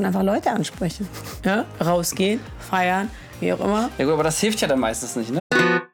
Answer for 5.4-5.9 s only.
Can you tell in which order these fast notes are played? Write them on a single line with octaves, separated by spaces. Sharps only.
B3 F#4 F3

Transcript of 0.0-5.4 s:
einfach Leute ansprechen. Ja? Rausgehen, feiern, wie auch immer. Ja gut, aber das hilft ja dann meistens nicht, ne?